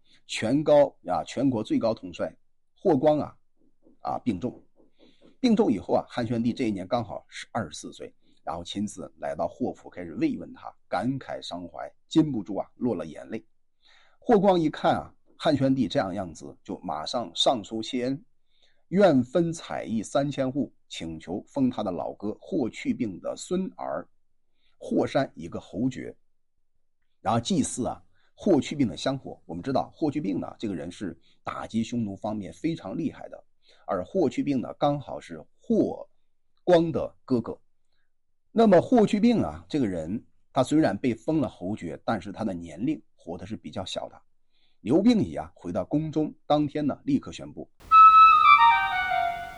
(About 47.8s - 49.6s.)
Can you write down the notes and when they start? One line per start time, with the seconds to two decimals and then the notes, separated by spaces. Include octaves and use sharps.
47.91 E6
48.12 E6
48.31 D#6
48.44 D6
48.58 A#5
48.71 G5
48.90 F#5
49.10 F5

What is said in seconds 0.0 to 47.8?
全高啊，全国最高统帅霍光啊，啊病重，病重以后啊，汉宣帝这一年刚好是二十四岁，然后亲自来到霍府，开始慰问他，感慨伤怀，禁不住啊落了眼泪。霍光一看啊，汉宣帝这样样子，就马上上书谢恩。愿分采邑三千户，请求封他的老哥霍去病的孙儿霍山一个侯爵，然后祭祀啊霍去病的香火。我们知道霍去病呢，这个人是打击匈奴方面非常厉害的，而霍去病呢，刚好是霍光的哥哥。那么霍去病啊，这个人他虽然被封了侯爵，但是他的年龄活的是比较小的。刘病已啊回到宫中，当天呢，立刻宣布。